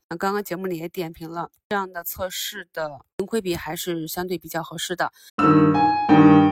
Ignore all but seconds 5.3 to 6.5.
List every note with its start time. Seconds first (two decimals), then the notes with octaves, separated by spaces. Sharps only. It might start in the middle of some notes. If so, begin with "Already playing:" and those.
5.38 G2 D#3 E6
5.74 G#5
6.09 G2 D#3 G5